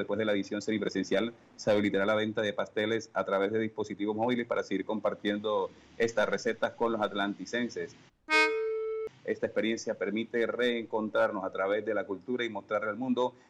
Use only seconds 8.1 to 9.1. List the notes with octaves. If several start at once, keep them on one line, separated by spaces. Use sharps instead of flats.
D#4 A4